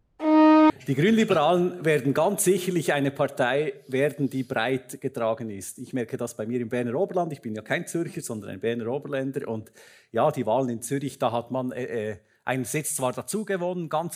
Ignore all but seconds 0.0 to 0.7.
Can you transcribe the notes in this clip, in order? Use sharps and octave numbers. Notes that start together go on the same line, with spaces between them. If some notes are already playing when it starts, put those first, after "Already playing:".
D#4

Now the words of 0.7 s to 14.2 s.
Die Grünliberalen werden ganz sicherlich eine Partei werden, die breit getragen ist. Ich merke das bei mir im Berner Oberland. Ich bin ja kein Zürcher, sondern ein Berner Oberländer. Und ja, die Wahlen in Zürich, da hat man äh, einen Sitz zwar dazu gewonnen, ganz